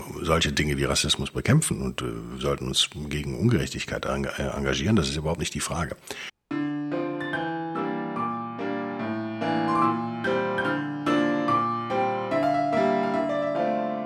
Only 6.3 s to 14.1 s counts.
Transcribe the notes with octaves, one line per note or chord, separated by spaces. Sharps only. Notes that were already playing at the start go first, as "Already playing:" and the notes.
D3
F3 C4
A6
E3 G6
G3 A#3 D4 E6
A#2 D6
G3 A#3 D4
A2
E3 A#3 D4
C6
D6
A#2 E6
G3 C4 G6
G6
D3 F6
F3 A#3 D4 E6
A#2 D6
G3 C4 G5
D3 E5
F5
E5
G3 A#3 E5
F5
D3 E5
D5
E5
F3 A3 C4 F5